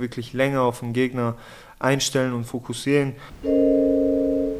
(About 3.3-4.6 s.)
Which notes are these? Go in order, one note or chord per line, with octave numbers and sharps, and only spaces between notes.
C#4 A4 A#4 C5 D#5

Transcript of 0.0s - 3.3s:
wirklich länger auf den Gegner einstellen und fokussieren.